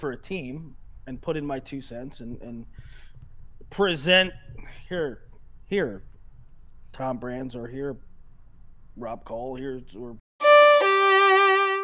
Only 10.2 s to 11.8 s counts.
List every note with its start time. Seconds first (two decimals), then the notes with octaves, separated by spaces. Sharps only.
10.43 D5
10.85 G4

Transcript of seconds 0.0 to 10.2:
for a team and put in my two cents and, and present here, here, Tom Brands or here, Rob Cole here or